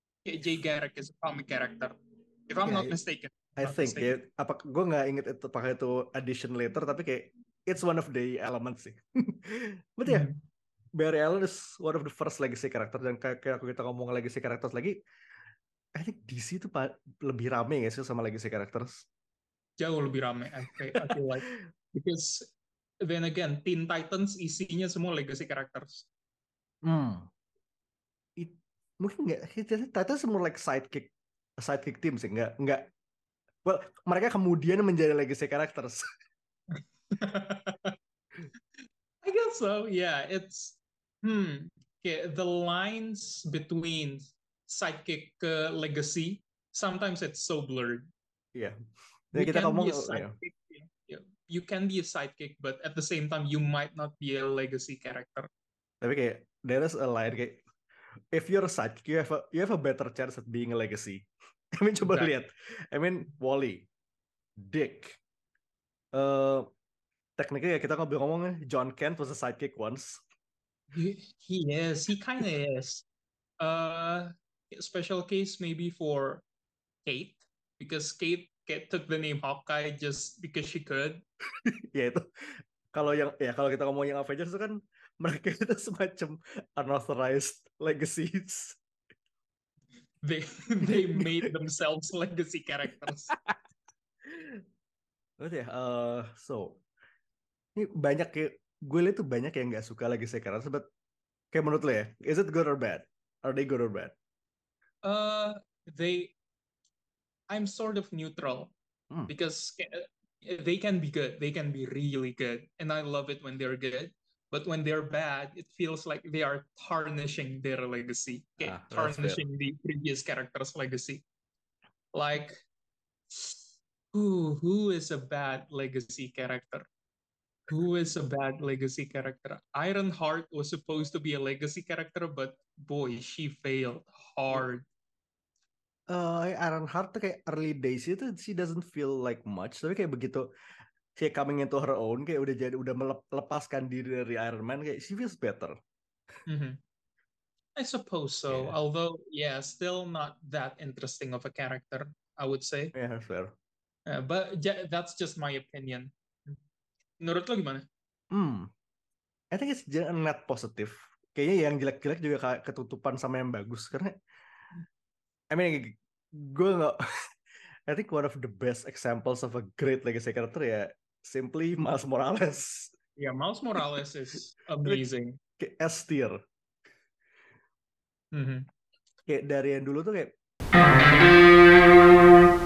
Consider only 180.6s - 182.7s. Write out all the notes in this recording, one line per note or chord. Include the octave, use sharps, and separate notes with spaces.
F3
D3
C3
D3
D3
F3